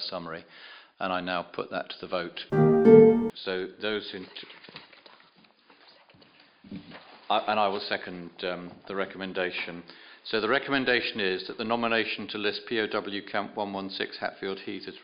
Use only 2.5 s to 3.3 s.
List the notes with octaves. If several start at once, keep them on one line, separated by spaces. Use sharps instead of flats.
D#3 A#3 G4
D#3 G3 A#3 A4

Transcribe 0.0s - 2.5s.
summary, and I now put that to the vote.